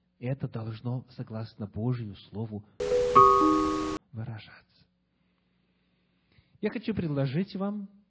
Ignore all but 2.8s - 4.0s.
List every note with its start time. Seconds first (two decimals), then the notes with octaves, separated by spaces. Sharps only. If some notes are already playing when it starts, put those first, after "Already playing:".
Already playing: G#4 B4
2.91 B4
3.15 G4 C#6 D#6
3.41 D#4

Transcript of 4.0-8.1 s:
выражаться? Я хочу предложить вам